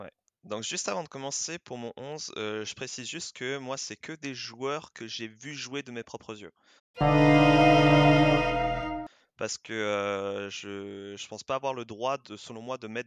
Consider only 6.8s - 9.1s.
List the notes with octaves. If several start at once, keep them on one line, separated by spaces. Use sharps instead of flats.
E1 D3 D#4 B4 D#5 F5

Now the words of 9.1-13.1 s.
Parce que euh, je, je pense pas avoir le droit de, selon moi, de mettre